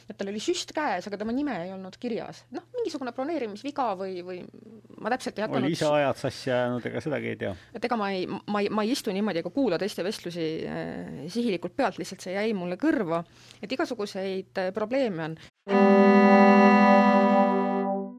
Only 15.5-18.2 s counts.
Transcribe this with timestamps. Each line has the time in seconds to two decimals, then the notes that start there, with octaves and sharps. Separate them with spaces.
15.70 G3 G#3 B3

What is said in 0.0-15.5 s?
et tal oli süst käes, aga tema nime ei olnud kirjas. noh, mingisugune broneerimisviga või, või ma täpselt ei hakanud oli ise ajad sassi ajanud, ega sedagi ei tea? et ega ma ei, ma ei, ma ei istu niimoodi ega kuula teiste vestlusi äh, sihilikult pealt, lihtsalt see jäi mulle kõrva, et igasuguseid äh, probleeme on.